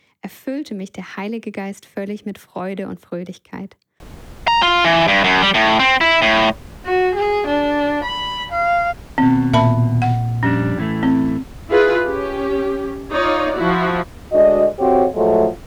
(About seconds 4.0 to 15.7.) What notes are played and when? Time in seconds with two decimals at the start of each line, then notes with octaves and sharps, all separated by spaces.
4.48 A#5
4.62 F4
4.84 E3
5.08 G2
5.24 F#2
5.42 G3
5.54 A2
5.79 C4
6.01 E4
6.22 A2
6.86 F#4
7.15 G#4
7.47 D4
8.05 B5
8.52 F5
9.18 D#2 B2 C4
9.54 A#2 E5 A5 B5
10.02 F#5
10.43 F2 G3 C#4 D4
10.78 A2 E3 A3
11.03 C4
11.70 E4 F4 G#4 B4
12.05 C#4 G4
13.11 D#4 F4 C#5 D5
13.55 F3 E4 F#4
14.32 D2 G#3 D4 F#4 D#5
14.79 F2 C4 F#4 G4 C5 C#5
15.15 A2 F3 F#3 G#3 A3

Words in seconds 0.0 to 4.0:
erfüllte mich der Heilige Geist völlig mit Freude und Fröhlichkeit.